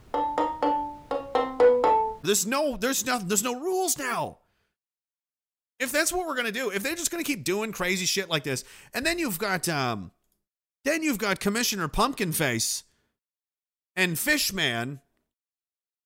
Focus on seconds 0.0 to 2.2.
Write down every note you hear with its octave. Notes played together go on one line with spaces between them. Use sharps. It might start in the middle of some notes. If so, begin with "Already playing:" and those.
D4
D#4
D4
C#4
C4
B3
A3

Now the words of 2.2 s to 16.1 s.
There's no there's no there's no rules now. If that's what we're going to do, if they're just going to keep doing crazy shit like this, and then you've got um then you've got Commissioner Pumpkin Face and Fishman